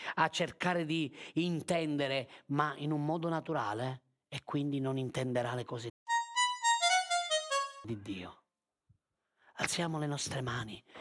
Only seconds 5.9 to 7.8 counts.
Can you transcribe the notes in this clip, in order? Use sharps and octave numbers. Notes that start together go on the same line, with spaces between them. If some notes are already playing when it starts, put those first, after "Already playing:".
A#5
B5
A#5
F5
F#5
F5
D#5
C#5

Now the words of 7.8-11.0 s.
di Dio. Alziamo le nostre mani